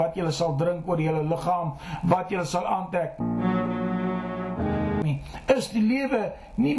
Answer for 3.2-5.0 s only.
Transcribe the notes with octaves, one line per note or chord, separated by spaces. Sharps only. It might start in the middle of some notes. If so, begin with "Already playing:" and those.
Already playing: A#1 A#2 F3
F#3
F#3
F1 D#2 D#3 G#3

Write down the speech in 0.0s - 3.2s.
wat julle sal drink oor julle liggaam wat julle sal aantrek